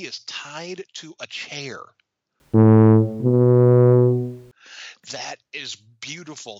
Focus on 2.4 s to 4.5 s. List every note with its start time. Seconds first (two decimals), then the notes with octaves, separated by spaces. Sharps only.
2.54 A2
3.23 B2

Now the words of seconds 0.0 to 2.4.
is tied to a chair.